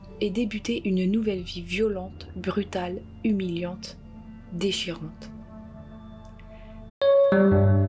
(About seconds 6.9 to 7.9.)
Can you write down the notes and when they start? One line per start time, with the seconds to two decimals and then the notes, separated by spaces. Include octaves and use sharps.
7.02 C#5
7.32 G3
7.51 G2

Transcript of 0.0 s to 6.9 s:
et débuter une nouvelle vie violente, brutale, humiliante, déchirante.